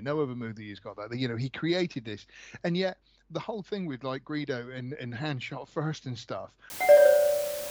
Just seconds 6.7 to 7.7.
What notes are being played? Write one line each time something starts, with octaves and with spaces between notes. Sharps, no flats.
F#5
D5
C#5
C5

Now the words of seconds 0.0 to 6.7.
No other movie has got that. You know, he created this, and yet the whole thing with like Greedo and and hand shot first and stuff.